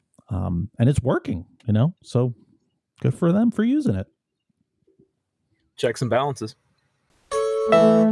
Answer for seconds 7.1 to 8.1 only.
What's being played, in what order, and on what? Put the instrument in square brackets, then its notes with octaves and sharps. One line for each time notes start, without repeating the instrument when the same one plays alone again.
[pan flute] A4 [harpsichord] C#5
[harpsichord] E3 [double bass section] A3 [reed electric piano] E5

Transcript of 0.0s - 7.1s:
um, and it's working, you know. So good for them for using it. Checks and balances.